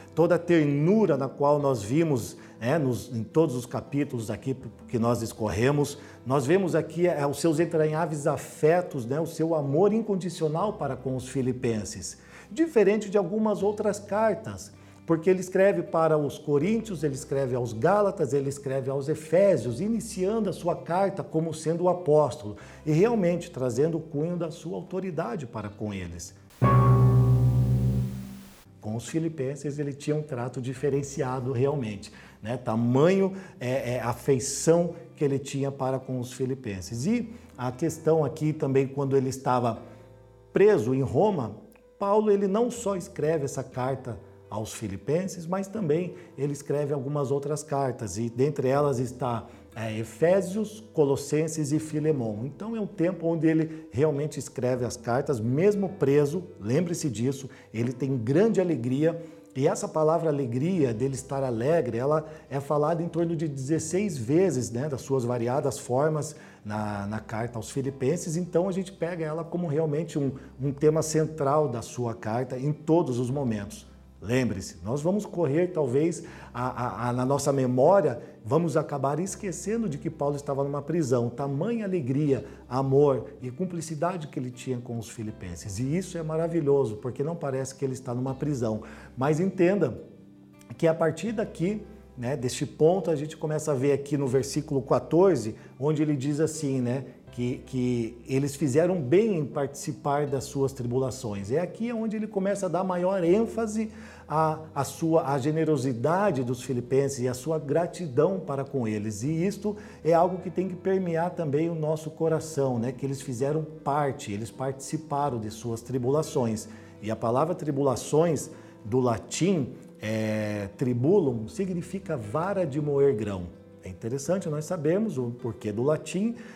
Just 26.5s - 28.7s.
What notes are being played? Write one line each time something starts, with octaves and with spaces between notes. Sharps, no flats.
C2 B2 G3 C#5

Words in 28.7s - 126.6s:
Com os filipenses ele tinha um trato diferenciado realmente, né? Tamanho é, é afeição que ele tinha para com os filipenses. E a questão aqui também quando ele estava preso em Roma, Paulo ele não só escreve essa carta aos Filipenses, mas também ele escreve algumas outras cartas, e dentre elas está é, Efésios, Colossenses e Filemão. Então é um tempo onde ele realmente escreve as cartas, mesmo preso, lembre-se disso, ele tem grande alegria. E essa palavra alegria, dele estar alegre, ela é falada em torno de 16 vezes, né, das suas variadas formas na, na carta aos Filipenses. Então a gente pega ela como realmente um, um tema central da sua carta em todos os momentos. Lembre-se, nós vamos correr talvez a, a, a, na nossa memória, vamos acabar esquecendo de que Paulo estava numa prisão. Tamanha alegria, amor e cumplicidade que ele tinha com os filipenses. E isso é maravilhoso, porque não parece que ele está numa prisão. Mas entenda que a partir daqui né, deste ponto, a gente começa a ver aqui no versículo 14, onde ele diz assim, né, que, que eles fizeram bem em participar das suas tribulações. É aqui onde ele começa a dar maior ênfase à, à sua à generosidade dos filipenses e à sua gratidão para com eles. E isto é algo que tem que permear também o nosso coração, né? que eles fizeram parte, eles participaram de suas tribulações. E a palavra tribulações do latim é, tribulum significa vara de moer grão. É interessante nós sabemos o porquê do latim,